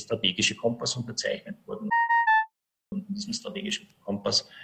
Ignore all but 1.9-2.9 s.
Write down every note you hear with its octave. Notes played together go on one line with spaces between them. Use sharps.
A#5
A#5
A5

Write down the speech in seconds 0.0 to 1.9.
Strategische Kompass unterzeichnet worden.